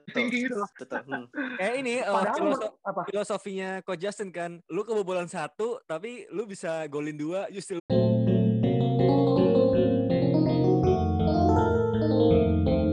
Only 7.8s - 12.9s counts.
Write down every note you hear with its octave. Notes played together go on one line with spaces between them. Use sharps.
A#2 F#3 A3 C4
A#2 F#3 A3
C3 F#3 A#3
A#3
C3 F#3 A#3 C4
C#4
A#3
C4
A2 F#3 A#3 C#4
C4
A2 F#3 A#3
C3 F3 A#3 C4
C#4
D#4
C3 F3 A#3 D#4
F#4
F2 D#3 A3 F#4
F2 D#3 A3
D#4
F4
F#4
A4
A2 A3 A#4
A4
A2 A3
D#4
C4
A#3
F2 D#3 A3
F2 D#3 A3 C4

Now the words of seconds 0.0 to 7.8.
thinking gitu loh Betul. Hmm. Eh ini uh, apa filosofinya Coach Justin kan, lu kebobolan satu tapi lu bisa golin dua, you still